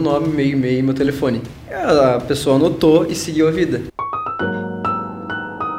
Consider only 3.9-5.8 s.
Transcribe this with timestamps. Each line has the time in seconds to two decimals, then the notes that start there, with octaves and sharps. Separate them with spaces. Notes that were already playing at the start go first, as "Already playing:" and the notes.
3.99 C#6
4.13 D#6
4.26 E6
4.39 G#2 F#3 A#3 F#6
4.85 E6
5.30 F#6
5.60 D#6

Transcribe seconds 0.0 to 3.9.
nome, meu e-mail e meu telefone. A pessoa anotou e seguiu a vida.